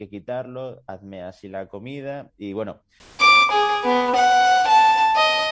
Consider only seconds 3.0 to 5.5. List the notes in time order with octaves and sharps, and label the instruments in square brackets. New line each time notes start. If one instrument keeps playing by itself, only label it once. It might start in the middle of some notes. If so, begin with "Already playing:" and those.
[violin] D6
G#4
B3
F#5
A5
D#5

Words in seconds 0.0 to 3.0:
que quitarlo, hazme así la comida. Y bueno,